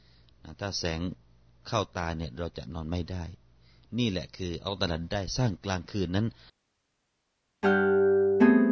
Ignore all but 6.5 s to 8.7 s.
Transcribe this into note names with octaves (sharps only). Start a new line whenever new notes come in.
G2 G4 F#5 F6 G6
A3 B3 C4 G#4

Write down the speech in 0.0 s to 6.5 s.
ถ้าแสงเข้าตาเนี่ยเราจะนอนไม่ได้นี่แหละคือเอาตลัดได้สร้างกลางคืนนั้น